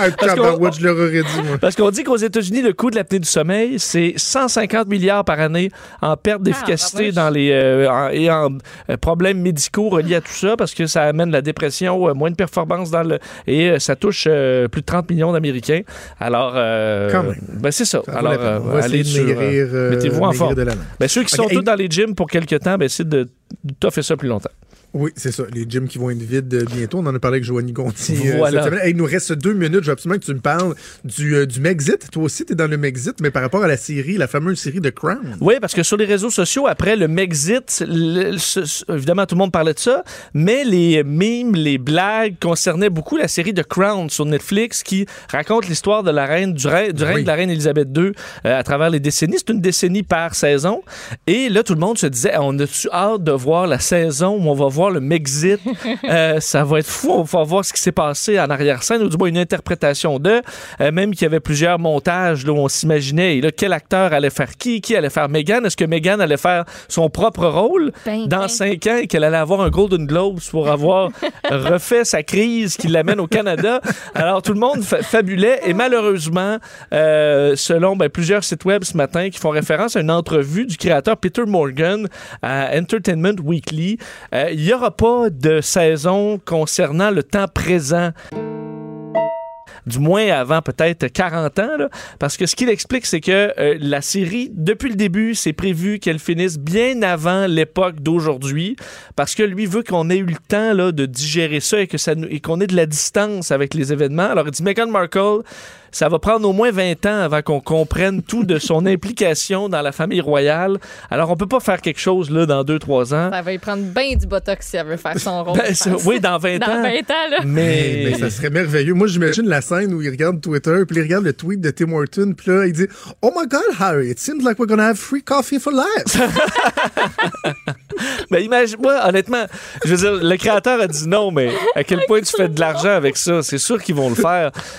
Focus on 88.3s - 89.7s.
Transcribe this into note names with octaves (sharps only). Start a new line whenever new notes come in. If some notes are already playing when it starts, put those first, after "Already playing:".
D#3 A3
E5 A#5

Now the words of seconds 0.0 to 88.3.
Parce qu'on, je leur aurais dit, moi. Parce qu'on dit qu'aux États-Unis, le coût de l'apnée du sommeil, c'est 150 milliards par année en perte ah, d'efficacité dans les, euh, et en euh, problèmes médicaux reliés à tout ça, parce que ça amène la dépression, euh, moins de performance dans le. Et ça touche plus de 30 millions d'Américains. Alors, ben c'est ça. Alors, allez sur. Mettez-vous en forme. Ben, ceux qui sont tous dans les gyms pour quelques temps, ben, c'est de toffer ça plus longtemps. Oui, c'est ça. Les gyms qui vont être vides bientôt. On en a parlé avec Joanie Gonti. Euh, voilà. il nous reste deux minutes. Je veux absolument que tu me parles du, euh, du Megxit. Toi aussi, tu es dans le Megxit, mais par rapport à la série, la fameuse série de Crown. Oui, parce que sur les réseaux sociaux, après le Megxit, évidemment, tout le monde parlait de ça, mais les mimes, les blagues concernaient beaucoup la série de Crown sur Netflix qui raconte l'histoire de la reine, du, règne, du règne de la reine Elisabeth II euh, à travers les décennies. C'est une décennie par saison. Et là, tout le monde se disait, on a-tu hâte de voir la saison où on va voir le Mexit. Euh, ça va être fou. On va voir ce qui s'est passé en arrière-scène, ou du moins une interprétation de. Euh, même qu'il y avait plusieurs montages là, où on s'imaginait là, quel acteur allait faire qui, qui allait faire Megan. Est-ce que Megan allait faire son propre rôle ben, dans ben. cinq ans et qu'elle allait avoir un Golden Globe pour avoir refait sa crise qui l'amène au Canada? Alors tout le monde fabulait et malheureusement, euh, selon ben, plusieurs sites web ce matin qui font référence à une entrevue du créateur Peter Morgan à Entertainment Weekly, il y aura pas de saison concernant le temps présent,